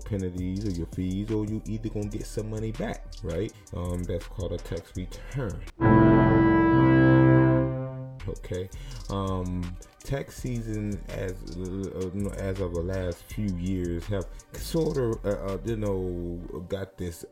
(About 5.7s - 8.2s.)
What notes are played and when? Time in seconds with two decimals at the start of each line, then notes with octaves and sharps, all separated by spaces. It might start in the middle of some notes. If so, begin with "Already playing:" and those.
5.80 F1 C2 A2 E4
6.73 C3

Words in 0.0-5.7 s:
penalties or your fees, or you either gonna get some money back, right? Um, that's called a tax return.